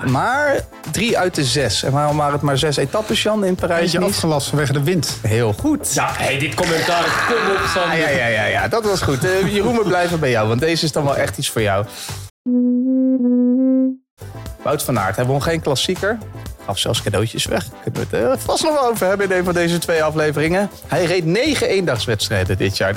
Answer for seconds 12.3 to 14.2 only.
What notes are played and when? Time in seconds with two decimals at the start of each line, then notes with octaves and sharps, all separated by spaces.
12.46 B3
12.83 C4
13.19 B3
13.56 C4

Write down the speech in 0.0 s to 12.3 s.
Maar drie uit de zes. En waarom waren het maar zes etappes, Jan, in Parijs? Eentje afgelast vanwege de wind. Heel goed. Ja, hey, dit commentaar, kom op, Sander. Ja, ja, ja, ja, dat was goed. Eh, Jeroen, we blijven bij jou, want deze is dan wel echt iets voor jou.